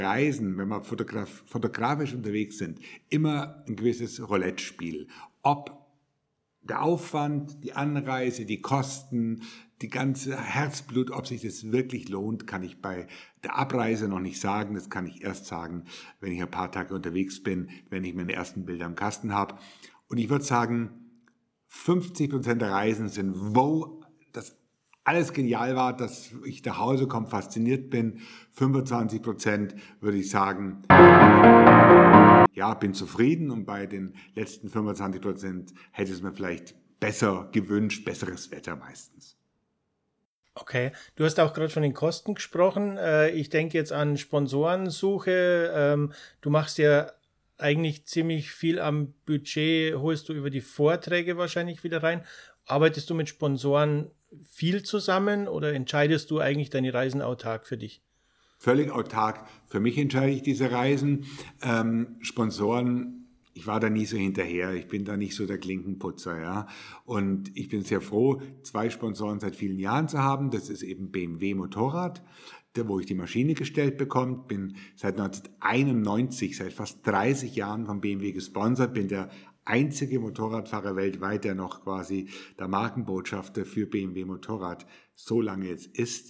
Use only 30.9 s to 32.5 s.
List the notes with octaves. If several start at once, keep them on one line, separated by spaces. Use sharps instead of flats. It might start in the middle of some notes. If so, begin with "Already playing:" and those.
Already playing: G#1 F#2 C#3
F3
G#2
A#3
A#1
F3
G#2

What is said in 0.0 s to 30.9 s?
Reisen, wenn wir fotograf fotografisch unterwegs sind, immer ein gewisses Roulette-Spiel. Ob der Aufwand, die Anreise, die Kosten, die ganze Herzblut, ob sich das wirklich lohnt, kann ich bei der Abreise noch nicht sagen. Das kann ich erst sagen, wenn ich ein paar Tage unterwegs bin, wenn ich meine ersten Bilder im Kasten habe. Und ich würde sagen, 50 Prozent der Reisen sind, wo das alles genial war, dass ich nach Hause komme, fasziniert bin. 25 Prozent würde ich sagen,